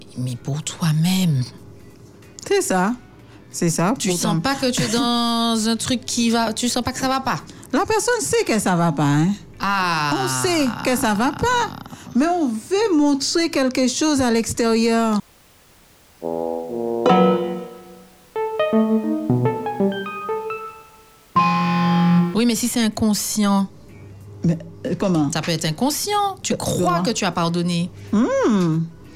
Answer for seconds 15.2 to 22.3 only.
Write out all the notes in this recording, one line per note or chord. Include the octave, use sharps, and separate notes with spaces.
E2
A#2
F#3 B4
A4
D#5
A3
D#4
B2
A4
G#5
G3
G6
D#6
A4
E6
F3 G#5 C6